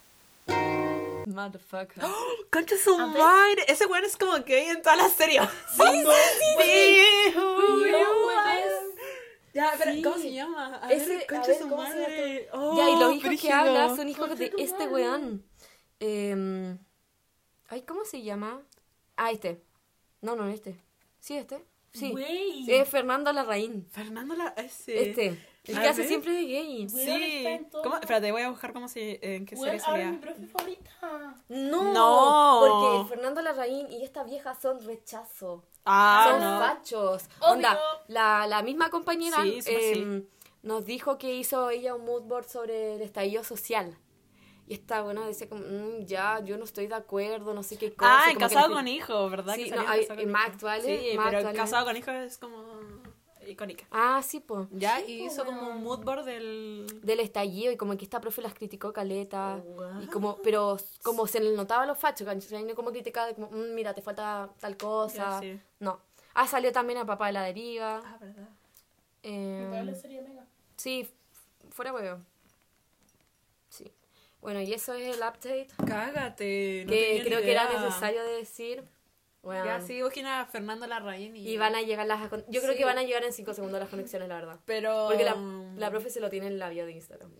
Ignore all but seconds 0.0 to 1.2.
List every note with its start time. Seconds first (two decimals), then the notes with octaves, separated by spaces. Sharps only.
0.48 G2 D#3 F#4 A#4 C5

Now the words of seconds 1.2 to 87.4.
motherfucker. ¡Concha su madre! Ese weón es como gay en toda la serie. Sí, sí, sí. Ya, pero Sí. ¿cómo se llama? A Ese- ver, a concha ver, su ¿cómo se llama madre. Oh, ya, y los hijos que habla son hijos de este weón. Eh, ay, ¿cómo se llama? Ah, este. No, no, este. Sí, este. Sí. Güey. Es Fernando Larraín. Fernando la... Ese. Este. El que hace siempre de gay. Sí. ¿Cómo? Espérate, voy a buscar cómo se... En qué serie es mi salía. profe favorita. No, No. porque Fernando Larraín y esta vieja son rechazo. Ah, son no. fachos. Obvio. Onda, la, la misma compañera Sí, em, nos dijo que hizo ella un mood board sobre el estallido social. Y esta buena decía como, "Mm, ya, yo no estoy de acuerdo, no sé qué cosa. Ah, en como que casado le- con hijo, ¿verdad? Sí, Que no, hay- Casado con en más actuales, Sí, más pero actuales. casado con hijo es como icónica. Ah, sí, pues. Ya, Sí, y po, hizo como weón. un mood board del... Del estallido y como que esta profe las criticó caleta. Oh, y como, pero como se le notaba a los fachos, ¿cachai? Como criticaba, como, "Mm, mira, te falta tal cosa. Sí. No. Ah, salió también a Papá de la Deriva. Ah, verdad. Eh, Me la serie mega. sí, fuera huevo. Bueno, y eso es el update. Cágate. no que creo que era necesario de decir. Bueno, Ya, sí, busquen a Fernando Larraín y... Y van a llegar las... Yo creo que van a llegar en 5 segundos las conexiones, la verdad. Pero... Porque la, la profe se lo tiene en la bio de Instagram.